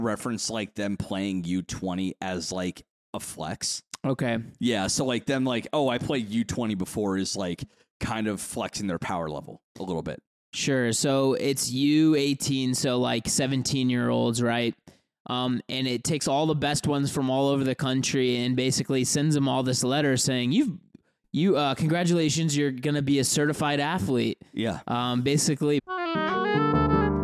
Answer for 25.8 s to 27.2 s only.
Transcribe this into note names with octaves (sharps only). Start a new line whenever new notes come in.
F#4
F4
E4
G3 D#4
A#3 F#4
G#4
D3 A4
D2 A4
G3 A4
G#4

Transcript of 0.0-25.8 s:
reference like them playing U twenty as like a flex. okay. Yeah, so like them like oh I played U twenty before is like kind of flexing their power level a little bit. Sure. So it's you 18, so like 17 year olds, right? Um, and it takes all the best ones from all over the country and basically sends them all this letter saying, You've, you, uh, congratulations, you're going to be a certified athlete. Yeah, Um, basically